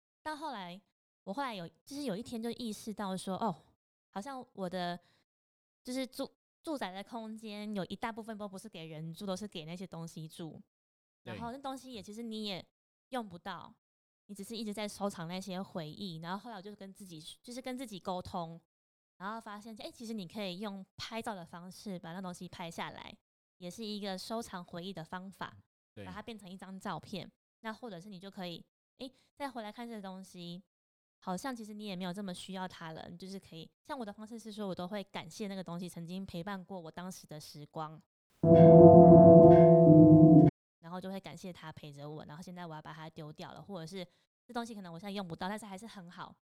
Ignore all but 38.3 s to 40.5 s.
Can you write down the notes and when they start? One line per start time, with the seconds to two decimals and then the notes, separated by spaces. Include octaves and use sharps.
38.43 E3
38.50 F3
38.58 E3
38.66 F3
38.72 E3
38.80 F3
38.88 E3
38.94 F3
39.02 E3
39.10 F3
39.18 E3
39.25 F3
39.33 E3
39.39 F3
39.47 E3
39.86 D#3
39.99 D#3
40.10 E3
40.23 F3
40.31 D3
40.35 C#3